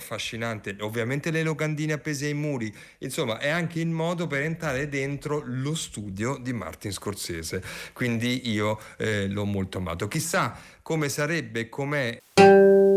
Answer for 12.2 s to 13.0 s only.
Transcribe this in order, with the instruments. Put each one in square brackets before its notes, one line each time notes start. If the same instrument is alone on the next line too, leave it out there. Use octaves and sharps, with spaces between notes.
[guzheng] G3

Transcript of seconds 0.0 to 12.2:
affascinante, ovviamente le locandine appese ai muri, insomma è anche il modo per entrare dentro lo studio di Martin Scorsese, quindi io eh, l'ho molto amato. Chissà come sarebbe, com'è